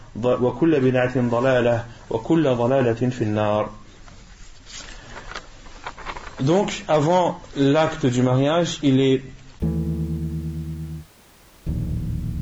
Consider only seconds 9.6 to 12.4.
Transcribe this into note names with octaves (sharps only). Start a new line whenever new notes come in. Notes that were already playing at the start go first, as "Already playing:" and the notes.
D#2 E3 A3
D1 A#1 D#2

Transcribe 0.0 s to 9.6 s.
وكل بدعة ضلالة وكل ضلالة في النار. Donc, avant l'acte du mariage, il est